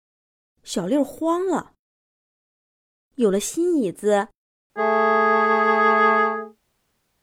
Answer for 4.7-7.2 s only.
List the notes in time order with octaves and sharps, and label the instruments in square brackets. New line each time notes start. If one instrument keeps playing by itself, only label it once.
[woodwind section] A3 G#4